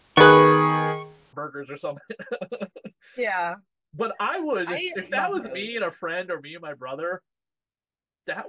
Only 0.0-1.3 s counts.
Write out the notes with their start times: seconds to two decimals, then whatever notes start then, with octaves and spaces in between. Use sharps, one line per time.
0.17 D#3 B3 G#4 B4 C#6